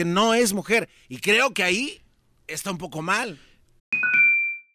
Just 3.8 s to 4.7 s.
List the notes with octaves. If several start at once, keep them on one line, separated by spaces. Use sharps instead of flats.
D#7
F#6
D7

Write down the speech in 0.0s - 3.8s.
no es mujer. Y creo que ahí está un poco mal.